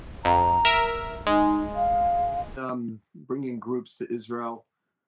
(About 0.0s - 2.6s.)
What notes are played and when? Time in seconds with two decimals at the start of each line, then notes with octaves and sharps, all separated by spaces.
0.25 F2 A#5
0.65 A#4 E5
1.27 G#3 D#4
1.76 F5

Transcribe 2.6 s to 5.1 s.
um, bringing groups to Israel